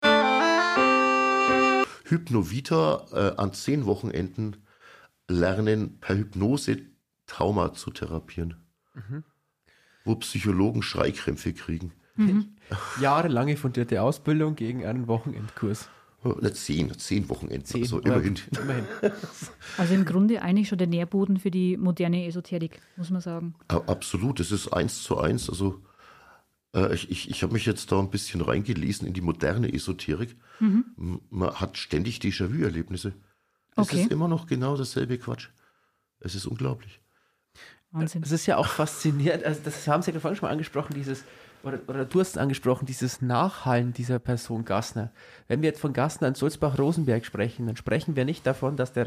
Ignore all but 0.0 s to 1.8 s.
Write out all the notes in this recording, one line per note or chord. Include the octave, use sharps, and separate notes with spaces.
A3 D4
C4
E4
F4
C4 G4
C4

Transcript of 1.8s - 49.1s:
Hypnovita äh, an zehn Wochenenden lernen, per Hypnose Trauma zu therapieren. Mhm. Wo Psychologen Schreikrämpfe kriegen. Mhm. Jahrelange fundierte Ausbildung gegen einen Wochenendkurs. Nicht zehn, zehn Wochenenden, zehn, also immerhin. immerhin. Also im Grunde eigentlich schon der Nährboden für die moderne Esoterik, muss man sagen. Absolut, das ist eins zu eins. Also Äh, ich ich, ich habe mich jetzt da ein bisschen reingelesen in die moderne Esoterik. Mhm. Man hat ständig Déjà-vu-Erlebnisse. Es okay. ist immer noch genau dasselbe Quatsch. Es ist unglaublich. Wahnsinn. Es ist ja auch faszinierend, also das haben Sie ja vorhin schon mal angesprochen, dieses, oder, oder du hast es angesprochen, dieses Nachhallen dieser Person Gassner. Wenn wir jetzt von Gassner in Sulzbach-Rosenberg sprechen, dann sprechen wir nicht davon, dass der